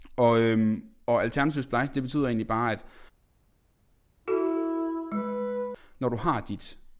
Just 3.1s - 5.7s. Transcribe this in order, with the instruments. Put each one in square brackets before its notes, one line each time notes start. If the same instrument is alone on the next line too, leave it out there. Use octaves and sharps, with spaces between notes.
[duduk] E4 [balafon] F#4 A4
[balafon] G#3 [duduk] B4